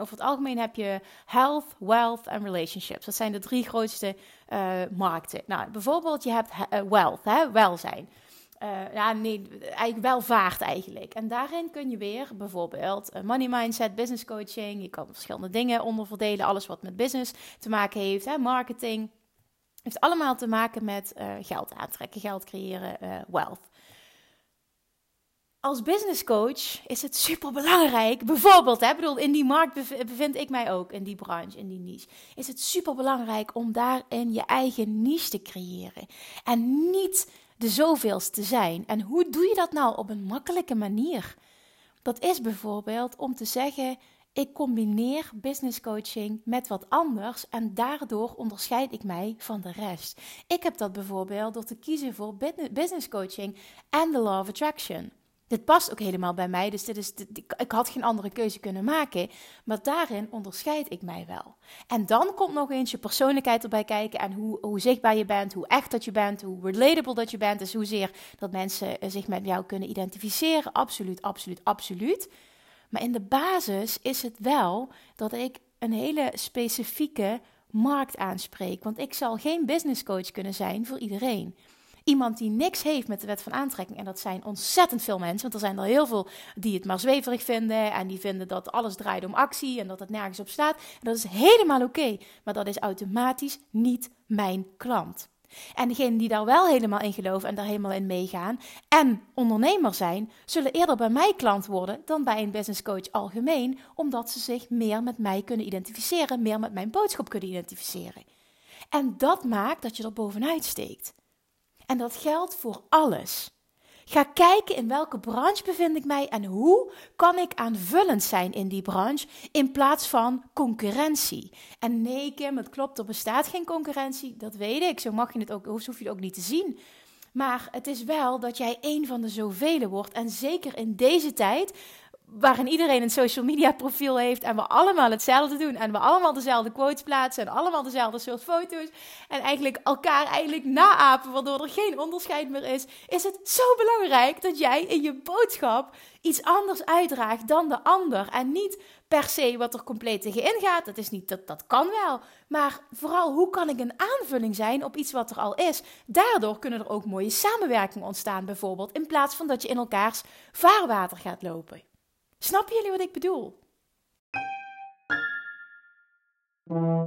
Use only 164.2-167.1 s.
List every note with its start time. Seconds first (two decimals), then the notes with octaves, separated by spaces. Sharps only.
164.34 G5 D#7
165.10 F6 G#6 A6
166.70 E3